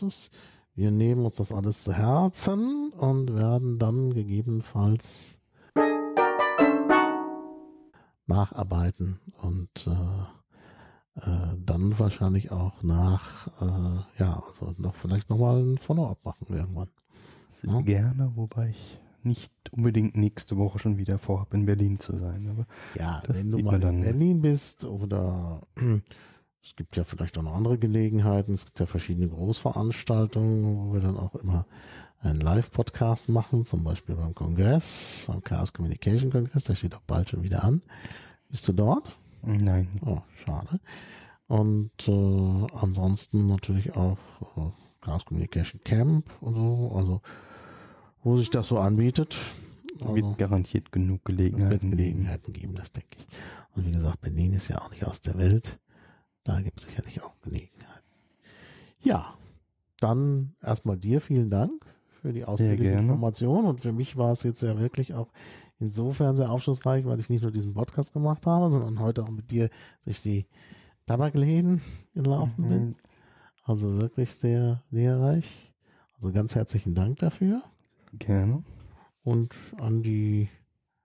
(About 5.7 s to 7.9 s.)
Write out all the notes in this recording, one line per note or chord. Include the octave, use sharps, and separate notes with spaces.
D4 G#4 A4 D#5 G#5
F#4 A#4 D5 G5
D5 B5
C#4 D4 A4 C5 E5 E6
D#4 F#4 D#5 F#5 A5 C#6